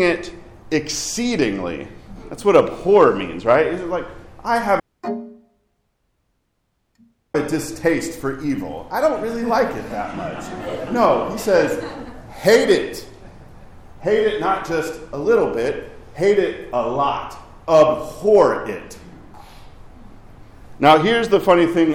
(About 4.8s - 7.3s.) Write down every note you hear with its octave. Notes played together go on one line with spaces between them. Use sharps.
G#3 A#3 D4 F4